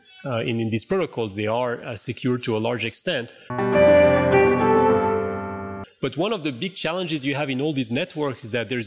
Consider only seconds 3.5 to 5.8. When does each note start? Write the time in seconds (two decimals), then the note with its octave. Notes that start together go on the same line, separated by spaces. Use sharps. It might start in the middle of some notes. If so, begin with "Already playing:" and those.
Already playing: B2
3.58 G3
3.73 F2 D5
3.87 D4
4.02 C3
4.17 G3
4.31 B2 G4
4.45 B2
4.60 G3 A4
4.76 C4
4.90 G2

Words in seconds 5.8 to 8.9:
But one of the big challenges you have in all these networks is that there's